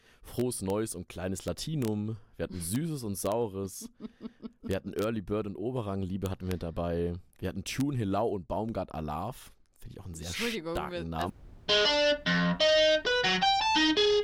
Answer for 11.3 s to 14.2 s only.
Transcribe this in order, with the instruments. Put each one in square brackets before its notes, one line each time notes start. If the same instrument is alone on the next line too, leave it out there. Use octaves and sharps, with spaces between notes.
[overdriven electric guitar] G#3
D4
F2
D#4
B4
F#3
G5
A5
D#4
G#4